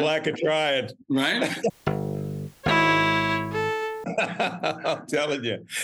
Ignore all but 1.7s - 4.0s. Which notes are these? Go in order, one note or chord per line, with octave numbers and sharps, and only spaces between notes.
G1
G#1 G#2 E4 C#5
A4